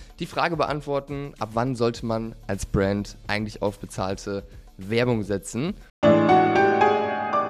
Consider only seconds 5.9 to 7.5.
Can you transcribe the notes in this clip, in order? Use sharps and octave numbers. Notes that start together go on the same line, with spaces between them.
A2 E3 G#3 D4 D5
F#4 F#5
G4 G5
G#4 G#5
D5 D6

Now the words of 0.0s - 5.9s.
die Frage beantworten, ab wann sollte man als Brand eigentlich auf bezahlte Werbung setzen?